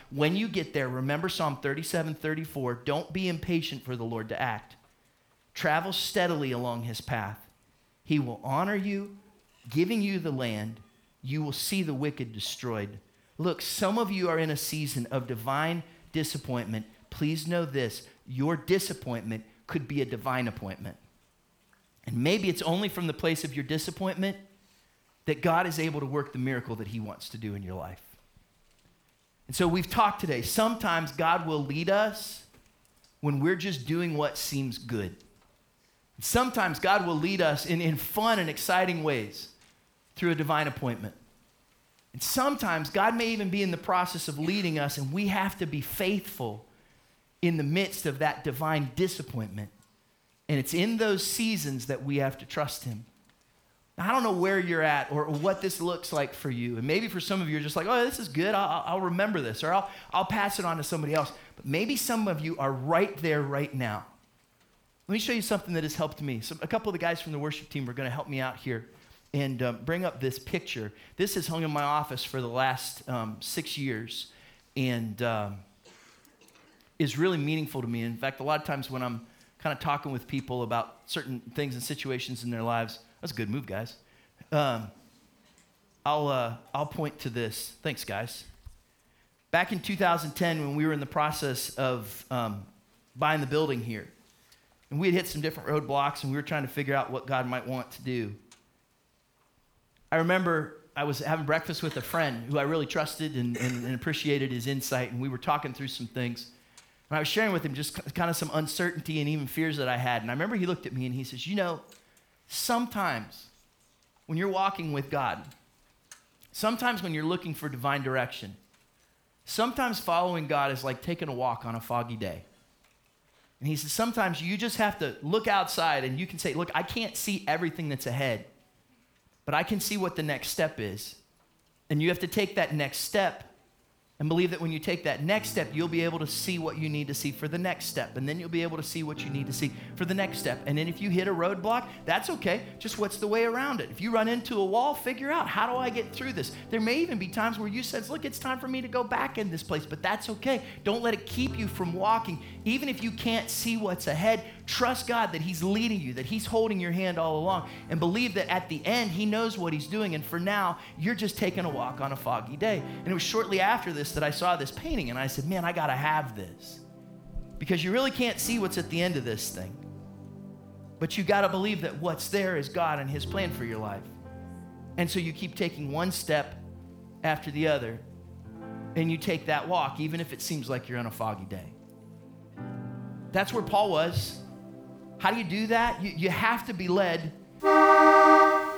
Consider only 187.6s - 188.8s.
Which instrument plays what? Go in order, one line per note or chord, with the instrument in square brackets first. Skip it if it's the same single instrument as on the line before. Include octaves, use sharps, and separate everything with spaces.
[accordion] D#4 G4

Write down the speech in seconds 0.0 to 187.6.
When you get there, remember Psalm 37 34. Don't be impatient for the Lord to act. Travel steadily along His path. He will honor you, giving you the land. You will see the wicked destroyed. Look, some of you are in a season of divine disappointment. Please know this your disappointment could be a divine appointment. And maybe it's only from the place of your disappointment that God is able to work the miracle that He wants to do in your life. And so we've talked today. Sometimes God will lead us when we're just doing what seems good. Sometimes God will lead us in, in fun and exciting ways through a divine appointment. And sometimes God may even be in the process of leading us, and we have to be faithful in the midst of that divine disappointment. And it's in those seasons that we have to trust Him. I don't know where you're at or, what this looks like for you. And maybe for some of you, you're just like, oh, this is good. I'll, I'll remember this, or I'll, I'll pass it on to somebody else. But maybe some of you are right there right now. Let me show you something that has helped me. So, a couple of the guys from the worship team are going to help me out here and um, bring up this picture. This has hung in my office for the last um, six years and um, is really meaningful to me. In fact, a lot of times when I'm kind of talking with people about certain things and situations in their lives, that's a good move, guys. Um, I'll, uh, I'll point to this. Thanks, guys. Back in 2010, when we were in the process of um, buying the building here, and we had hit some different roadblocks and we were trying to figure out what God might want to do. I remember I was having breakfast with a friend who I really trusted and, and, and, appreciated his insight, and we were talking through some things. And I was sharing with him just kind of some uncertainty and even fears that I had. And I remember he looked at me and he says, You know, sometimes when you're walking with God, sometimes when you're looking for divine direction, sometimes following God is like taking a walk on a foggy day. And he says, Sometimes you just have to look outside and you can say, Look, I can't see everything that's ahead but I can see what the next step is. And you have to take that next step and believe that when you take that next step, you'll be able to see what you need to see for the next step. And then you'll be able to see what you need to see for the next step. And then if you hit a roadblock, that's okay. Just what's the way around it? If you run into a wall, figure out how do I get through this? There may even be times where you says, look, it's time for me to go back in this place, but that's okay. Don't let it keep you from walking. Even if you can't see what's ahead, trust God that He's leading you, that He's holding your hand all along, and believe that at the end, He knows what He's doing. And for now, you're just taking a walk on a foggy day. And it was shortly after this that I saw this painting and I said, man, I got to have this. Because you really can't see what's at the end of this thing. But you got to believe that what's there is God and His plan for your life. And so you keep taking one step after the other and you take that walk, even if it seems like you're on a foggy day. That's where Paul was. How do you do that? You, you have to be led